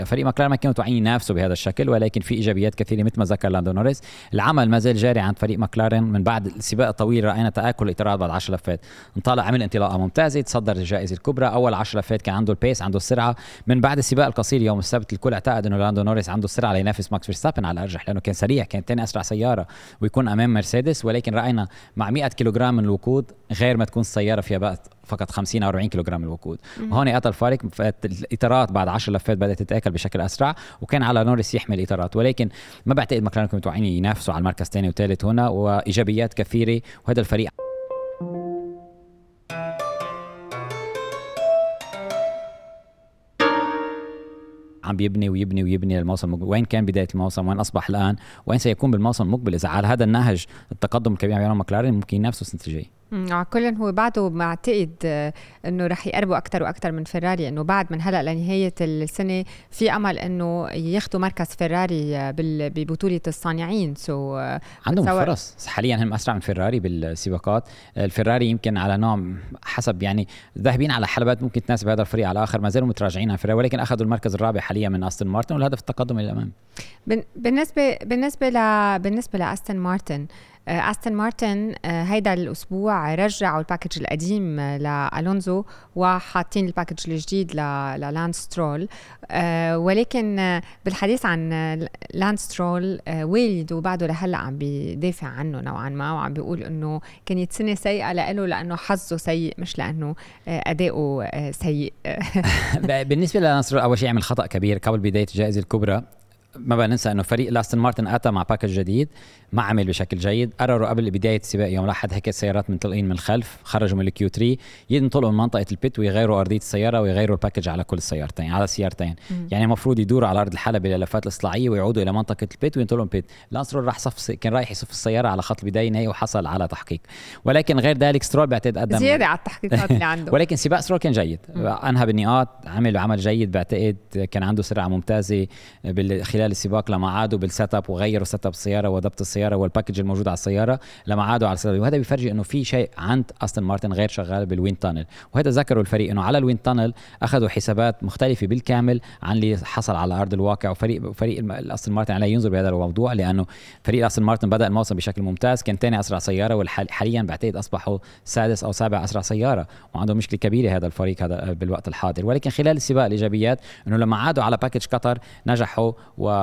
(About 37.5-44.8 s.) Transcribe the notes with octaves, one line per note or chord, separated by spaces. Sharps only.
C5
C5
F3
F4
E3
D5
F3
B2
A4
C5
C#5
E5
A#5
G3
E5
D4 D#4 A#4 C#5